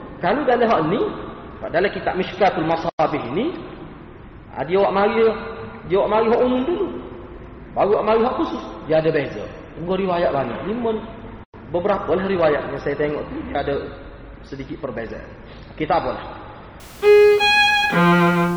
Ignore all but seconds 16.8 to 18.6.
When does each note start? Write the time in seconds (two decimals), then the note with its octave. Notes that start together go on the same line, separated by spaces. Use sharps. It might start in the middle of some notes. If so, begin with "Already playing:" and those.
17.02 G#4
17.39 G#5
17.92 F3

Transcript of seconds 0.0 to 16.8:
Kalau dalam hak ni, dalam kitab Mishkatul Masabih ini, ah, dia wa mari dia wa mari hak umum dulu. Baru amal hak khusus dia ada beza. Tunggu riwayat banyak. Lima beberapa lah riwayat yang saya tengok tu dia ada sedikit perbezaan. Kita lah.